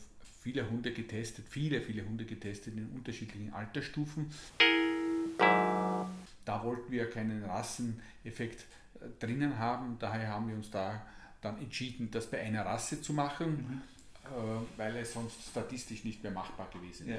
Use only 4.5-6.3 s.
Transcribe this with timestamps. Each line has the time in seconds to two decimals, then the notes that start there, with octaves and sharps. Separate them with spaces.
4.60 E4 G#4 A#4 F#5
5.40 G#1 G#2 F#3 E4 D6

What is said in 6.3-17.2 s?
Da wollten wir keinen Rasseneffekt äh, drinnen haben, daher haben wir uns da dann entschieden, das bei einer Rasse zu machen, mhm. äh, weil es sonst statistisch nicht mehr machbar gewesen wäre.